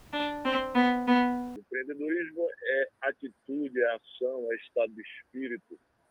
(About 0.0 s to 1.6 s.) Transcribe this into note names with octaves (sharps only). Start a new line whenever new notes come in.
D4
C4
B3
B3